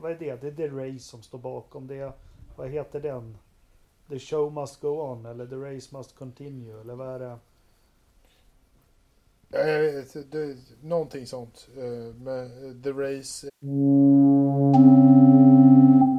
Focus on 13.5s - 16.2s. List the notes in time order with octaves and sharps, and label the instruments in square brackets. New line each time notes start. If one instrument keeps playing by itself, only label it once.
[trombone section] C#3
[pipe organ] C4